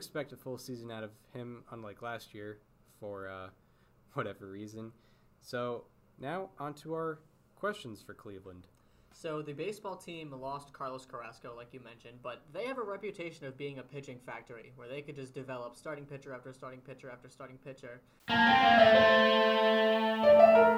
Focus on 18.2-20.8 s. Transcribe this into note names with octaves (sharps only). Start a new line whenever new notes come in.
A#3 A5
C4 G5
A#3 F5
A3 E5
A3 C5
D5
E5
A#4